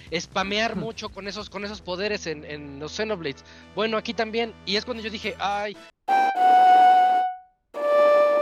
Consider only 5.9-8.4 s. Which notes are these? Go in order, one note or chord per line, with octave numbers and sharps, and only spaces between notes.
G5
F#5
D5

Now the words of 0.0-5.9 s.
spamear mucho con esos, con esos poderes en, en los Xenoblades. Bueno, aquí también, y es cuando yo dije, ay,